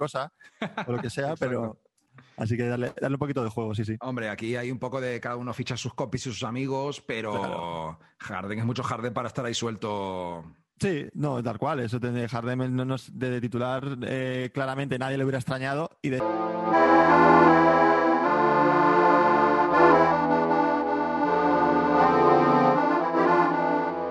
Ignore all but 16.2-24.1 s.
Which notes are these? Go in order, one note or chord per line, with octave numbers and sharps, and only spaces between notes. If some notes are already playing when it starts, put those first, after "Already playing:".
Already playing: A2 F3
E2 E3 C4 E4
D4 F4
C4 E4
D2 D3 F3 D4 F4
E2 E3 D4 F4
C4 E4
D4
D4
D4
D4
E2 D3 F3
C4
F2 E3 D4
F4
C4 E4
G4
D4 F4
D4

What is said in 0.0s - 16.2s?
cosa, o lo que sea, pero así que darle, darle un poquito de juego, sí, sí. Hombre, aquí hay un poco de cada uno ficha sus compis y sus amigos, pero Claro. Harden es mucho Harden para estar ahí suelto. Sí, no, tal cual. Eso de Harden no nos, de titular eh, claramente nadie le hubiera extrañado y de